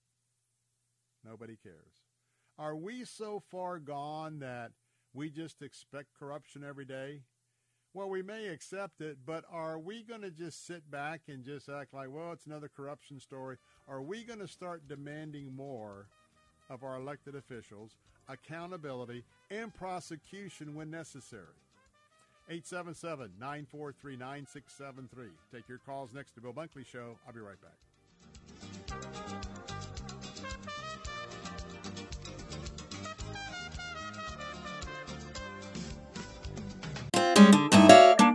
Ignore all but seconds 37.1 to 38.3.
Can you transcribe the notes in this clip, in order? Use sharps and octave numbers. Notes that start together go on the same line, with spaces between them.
C4 F4
G3 G#3 C#4
D3
G2 A3 D#4 E4
F#4 C#5 D5 E5 F5
A#3 D4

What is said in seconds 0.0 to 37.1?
Nobody cares. Are we so far gone that we just expect corruption every day? Well, we may accept it, but are we going to just sit back and just act like, well, it's another corruption story? Are we going to start demanding more? of our elected officials, accountability, and prosecution when necessary. 877 943 9673. Take your calls next to Bill Bunkley Show. I'll be right back.